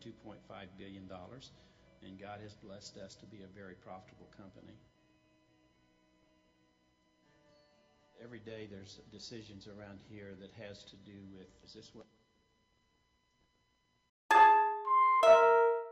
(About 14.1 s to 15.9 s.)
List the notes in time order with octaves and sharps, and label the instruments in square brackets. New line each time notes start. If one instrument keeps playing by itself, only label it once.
[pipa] G#4 A5
[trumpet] C6
[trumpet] A#4 [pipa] E5